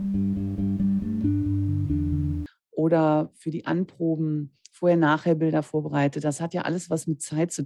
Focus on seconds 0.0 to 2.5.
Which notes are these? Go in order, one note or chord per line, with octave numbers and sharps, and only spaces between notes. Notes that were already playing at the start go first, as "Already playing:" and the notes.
Already playing: G3
G2
G2
G2 G3
G2 G3
G2 A3
G2 D4
G2
D3
E2 D4
D3